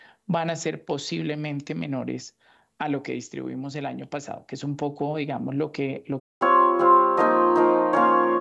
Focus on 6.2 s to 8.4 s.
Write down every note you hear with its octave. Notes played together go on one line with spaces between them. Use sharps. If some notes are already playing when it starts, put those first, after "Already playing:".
G3 C4 F4 C#5
G3 C4 F4
F3 A#3 D#4 D#5
F3 A#3 D#4
A#3 C#4 F4 C#5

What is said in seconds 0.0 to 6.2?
van a ser posiblemente menores a lo que distribuimos el año pasado, que es un poco, digamos, lo que, lo